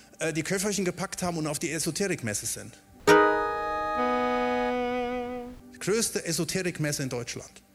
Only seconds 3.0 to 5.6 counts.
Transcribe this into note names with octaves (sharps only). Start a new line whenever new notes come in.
D#4 G#4 A#4 B4 D#5 G#5 D#6
B3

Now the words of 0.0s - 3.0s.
äh, die Köfferchen gepackt haben und auf die Esoterikmesse sind